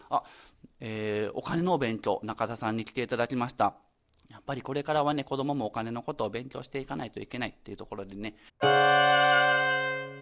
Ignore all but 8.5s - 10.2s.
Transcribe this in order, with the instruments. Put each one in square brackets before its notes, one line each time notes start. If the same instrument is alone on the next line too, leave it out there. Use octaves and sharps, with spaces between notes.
[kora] C#3 [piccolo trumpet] C5 [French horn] D5 [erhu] F#5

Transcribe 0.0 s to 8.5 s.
あ、えー、お金のお勉強、中田さんに来ていただきました。やっぱりこれからはね、子供もお金のことを勉強していかないといけないっていうところでね、